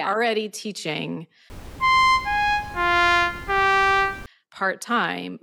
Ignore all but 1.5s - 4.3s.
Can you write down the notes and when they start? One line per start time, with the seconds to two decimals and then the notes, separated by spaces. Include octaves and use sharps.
1.82 C6
2.26 G#5
2.77 F4
3.50 G4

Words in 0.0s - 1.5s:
yeah. already teaching